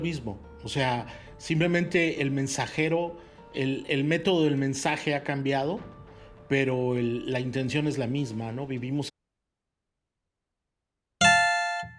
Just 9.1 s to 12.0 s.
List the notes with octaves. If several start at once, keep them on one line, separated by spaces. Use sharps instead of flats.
F5 A5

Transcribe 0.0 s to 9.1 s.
mismo. O sea, simplemente el mensajero, el, método del mensaje ha cambiado, pero la intención es la misma, ¿no? Vivimos